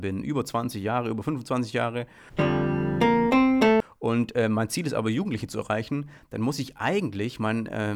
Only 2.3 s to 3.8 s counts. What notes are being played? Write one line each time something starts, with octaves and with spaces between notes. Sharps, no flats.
F2 D3 F3 G3
A#3
C4
A3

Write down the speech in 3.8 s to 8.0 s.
und äh, mein Ziel ist aber, Jugendliche zu erreichen, dann muss ich eigentlich mein, äh,